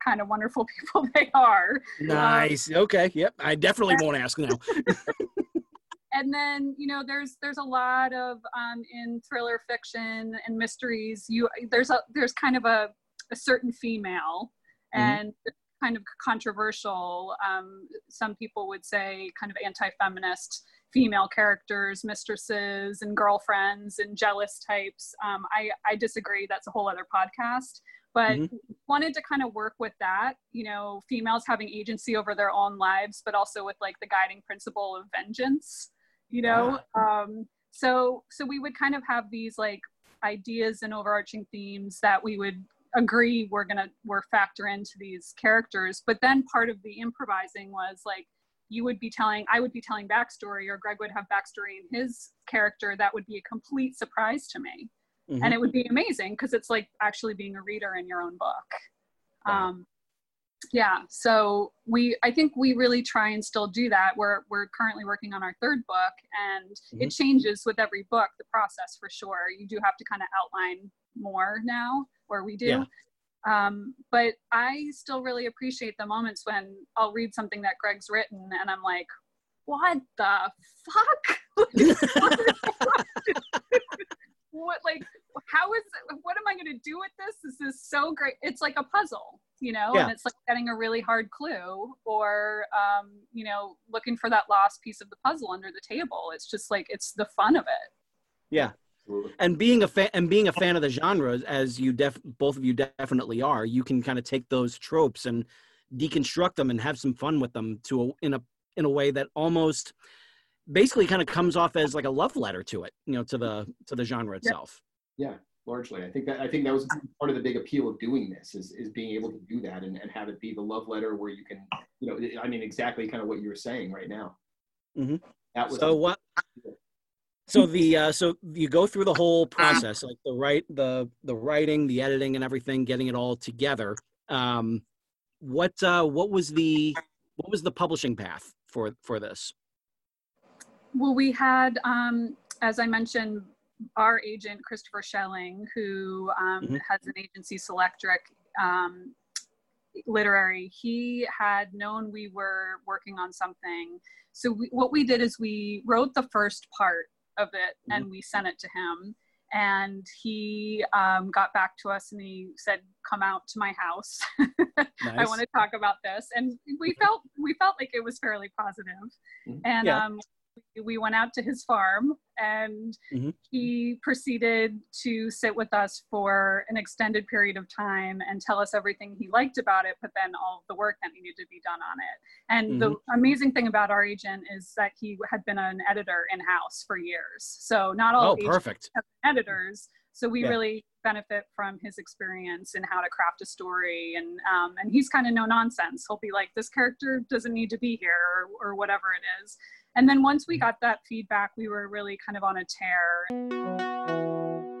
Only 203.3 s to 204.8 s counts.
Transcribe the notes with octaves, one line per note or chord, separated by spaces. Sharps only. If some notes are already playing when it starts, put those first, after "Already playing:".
Already playing: B3
F#4
F#3
F#4
E3 F#4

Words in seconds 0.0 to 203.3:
kind of wonderful people they are. Nice. Okay. Yep. I definitely won't ask now. and then you know there's there's a lot of um, in thriller fiction and mysteries you there's a there's kind of a, a certain female Mhm. and kind of controversial um, some people would say kind of anti-feminist female characters mistresses and girlfriends and jealous types. Um, I, I disagree. That's a whole other podcast. But Mhm. wanted to kind of work with that you know females having agency over their own lives but also with like the guiding principle of vengeance you know? Um, so so we would kind of have these like ideas and overarching themes that we would agree we're gonna we're factor into these characters. But then part of the improvising was like you would be telling i would be telling backstory or greg would have backstory in his character that would be a complete surprise to me Mhm. and it would be amazing because it's like actually being a reader in your own book Wow. um, yeah so we i think we really try and still do that we're we're currently working on our third book and it changes with every book the process for sure you do have to kind of outline more now or we do Yeah. Um, but i still really appreciate the moments when i'll read something that greg's written and i'm like what the fuck? What like how is what am i going to do with this? This is so great. It's like a puzzle you know Yeah. and it's like getting a really hard clue or um, you know looking for that lost piece of the puzzle under the table. It's just like it's the fun of it. Yeah. Absolutely. And being a fan and being a fan of the genre, as you def both of you definitely are, you can kind of take those tropes and deconstruct them and have some fun with them to a, in a in a way that almost basically kind of comes off as like a love letter to it, you know, to the to the genre itself. Yeah, largely. I think that I think that was part of the big appeal of doing this is, is being able to do that and, and have it be the love letter where you can, you know, I mean, exactly kind of what you were saying right now. Mhm. That was So what? So the uh, so you go through the whole process, like the write the the writing, the editing, and everything, getting it all together. Um, what uh, what was the what was the publishing path for for this? well we had um, as i mentioned our agent christopher schelling who um, Mhm. has an agency selectric um, literary he had known we were working on something so we, what we did is we wrote the first part of it and we sent it to him. And he um, got back to us and he said come out to my house. I want to talk about this. And we felt we felt like it was fairly positive. Mhm. and Yeah. um, we- we went out to his farm and Mhm. he proceeded to sit with us for an extended period of time and tell us everything he liked about it but then all the work that needed to be done on it and the amazing thing about our agent is that he had been an editor in house for years so not all Oh, perfect. have editors so we Yeah. really benefit from his experience in how to craft a story and um, and he's kind of no nonsense he'll be like this character doesn't need to be here or, or whatever it is and then once we got that feedback we were really kind of on a tear